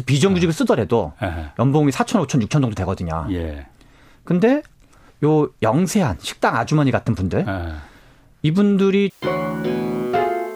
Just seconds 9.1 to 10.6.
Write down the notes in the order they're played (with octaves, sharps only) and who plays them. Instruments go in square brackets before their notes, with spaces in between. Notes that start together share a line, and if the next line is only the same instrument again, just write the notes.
[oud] D2 E3 C#5 [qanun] F#4 C6
[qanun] B2 G#5
[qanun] A3 A4 C5 [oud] F4 G#4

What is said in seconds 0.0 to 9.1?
비정규직을 쓰더라도 예. 연봉이 4천, 5천, 6천 정도 되거든요. 예. 근데 요 영세한 식당 아주머니 같은 분들 예. 이분들이